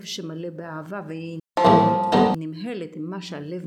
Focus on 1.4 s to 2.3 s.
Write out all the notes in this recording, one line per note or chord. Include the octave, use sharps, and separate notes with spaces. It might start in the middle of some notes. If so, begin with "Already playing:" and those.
F3
A#1 A2 E3 G3 C4
D3 G3 B3 D#4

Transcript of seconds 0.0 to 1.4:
שמלא באהבה והיא